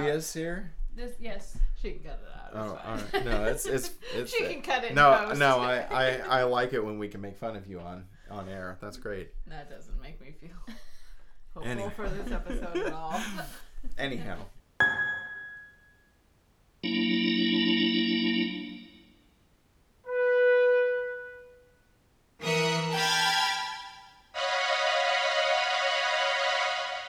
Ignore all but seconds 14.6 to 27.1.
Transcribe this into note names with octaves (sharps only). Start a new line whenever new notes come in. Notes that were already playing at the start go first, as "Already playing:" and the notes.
G#6
F#3 A#3 D4 E4
B4
E3 A#4 E5 D#6 F#6 C#7
G5 A5 B5 F6 G#6 A6
C#5 D#5 F5 F#5 B5